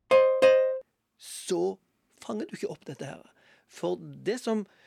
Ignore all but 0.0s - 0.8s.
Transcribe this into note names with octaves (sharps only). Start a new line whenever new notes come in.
C5 D#5
C5 D#5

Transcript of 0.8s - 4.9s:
så fanger du ikke opp dette her. For det som,